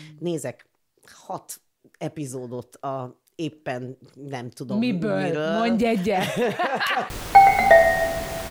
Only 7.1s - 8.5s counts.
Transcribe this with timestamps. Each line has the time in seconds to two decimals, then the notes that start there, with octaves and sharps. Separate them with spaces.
7.35 G5
7.47 F#5
7.59 F#5
7.71 E5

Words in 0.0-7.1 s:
nézek hat epizódot a éppen nem tudom Miből? miről. Mondj egyet!